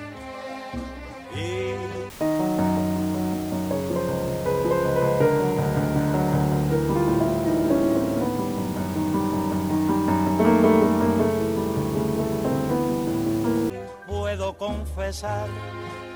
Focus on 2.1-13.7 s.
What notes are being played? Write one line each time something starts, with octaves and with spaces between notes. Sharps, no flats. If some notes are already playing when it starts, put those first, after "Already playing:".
D#3 D#5
F#3
F#2
F#2
D#3
F#3
F#2
F#2
C#3 C#5
F3
C5
C#2
C#2
C#3 B4
F3
C5
C#2
B4
C#2
D3 A#4
F#3
D2
D2
D3
F#3
D2
D2
E3 A#4
G3
F4
A2
E4
A2
E3 D#4
G3
C#4
A2
C4
A2
A#3
D#3 B3
G3
F#2
F#2
D#3
G3
F#2
F#2
D#3
G3
F#2
F#2
A3
D#3 A#3
G3 A3
F#2 A3
F#2 A#3
C#3 A3
E3
G3
D2
C#3 A3
E3
A3
G3
C4
D2
E3 B3
G3
A2
A2
E3 A#3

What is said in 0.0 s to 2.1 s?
Y